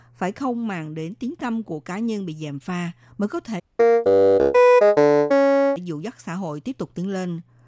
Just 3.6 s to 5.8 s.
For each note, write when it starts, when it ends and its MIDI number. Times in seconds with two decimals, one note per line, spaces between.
3.80 3.97 58
4.06 4.39 43
4.39 4.48 37
4.54 4.76 71
4.81 4.90 56
4.97 5.24 50
5.31 5.73 61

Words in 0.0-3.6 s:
phải không màng đến tiếng tâm của cá nhân bị dèm pha mới có thể